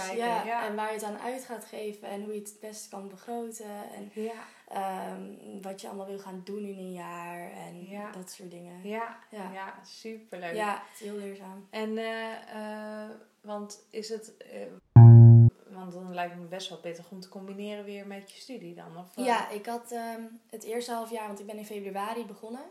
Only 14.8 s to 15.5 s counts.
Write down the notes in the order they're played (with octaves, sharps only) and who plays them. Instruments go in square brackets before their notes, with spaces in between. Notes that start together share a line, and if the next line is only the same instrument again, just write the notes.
[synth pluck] A#2